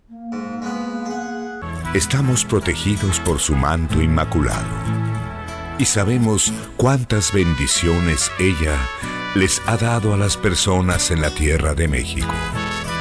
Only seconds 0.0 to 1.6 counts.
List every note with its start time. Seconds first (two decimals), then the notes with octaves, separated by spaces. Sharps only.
0.09 A#3
0.32 G#2 A#3
0.62 G#3 B3 B4
1.06 G#4 F#5